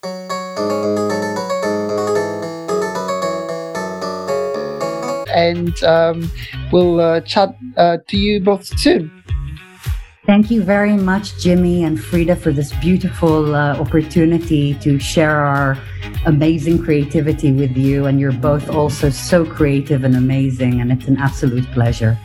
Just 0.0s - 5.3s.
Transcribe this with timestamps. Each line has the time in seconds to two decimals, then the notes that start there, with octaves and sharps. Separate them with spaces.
0.04 F#3
0.30 F#3 C#5
0.57 G#2 D4
0.70 C#4
0.83 G#2
0.97 G#4
1.10 F#3 A4
1.22 A4
1.36 F#3 B4
1.50 C#5
1.63 G#2 A4
1.89 G#2
1.98 F#4
2.07 G#4
2.15 E3 A4
2.43 E3
2.68 F#2 G#4
2.82 A4
2.95 F#2 B4
3.08 C#5
3.22 E3 C#5
3.49 E3
3.75 F#2 A4
4.02 F#2 D4
4.28 C#3 C#4
4.55 D2
4.81 E3 C#4
5.03 B3
5.08 C#4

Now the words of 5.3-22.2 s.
and um, we'll uh, chat uh, to you both soon. Thank you very much, Jimmy and Frida, for this beautiful uh, opportunity to share our amazing creativity with you. And you're both also so creative and amazing, and it's an absolute pleasure.